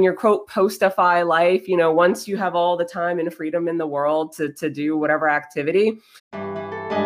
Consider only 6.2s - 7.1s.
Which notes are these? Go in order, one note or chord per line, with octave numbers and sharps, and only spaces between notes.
G2 E3
E3
A4
G2 G#3 D4 B4 D#5 G#5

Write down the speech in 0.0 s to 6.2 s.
in your quote post-fi life you know once you have all the time and freedom in the world to to do whatever activity